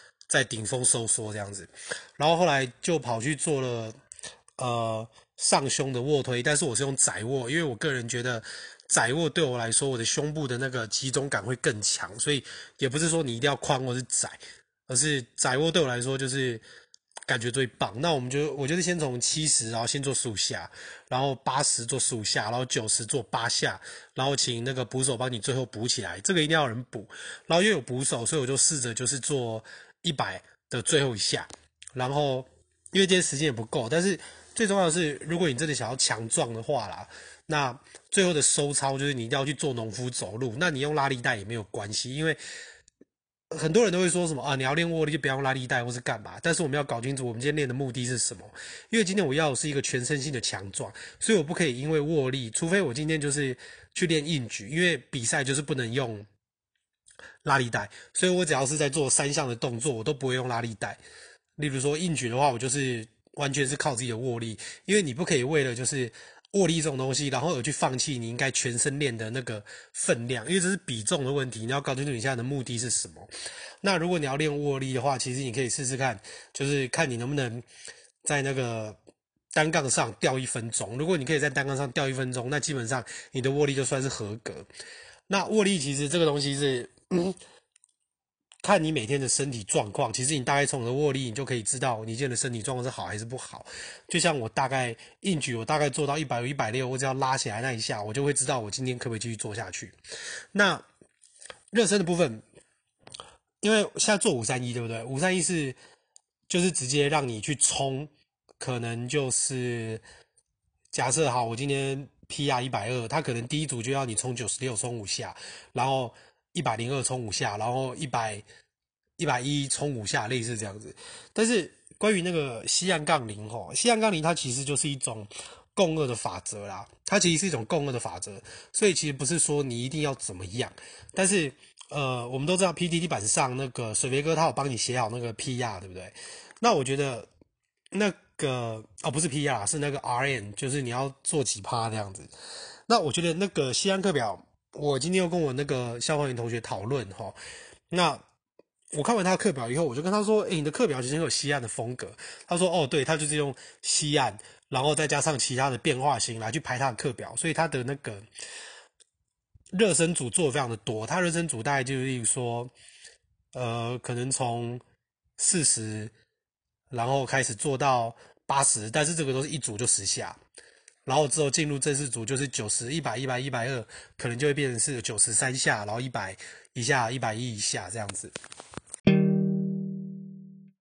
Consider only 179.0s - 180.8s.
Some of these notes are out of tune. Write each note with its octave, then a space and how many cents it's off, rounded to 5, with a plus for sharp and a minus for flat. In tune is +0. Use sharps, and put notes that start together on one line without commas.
D#3 +0 G3 -25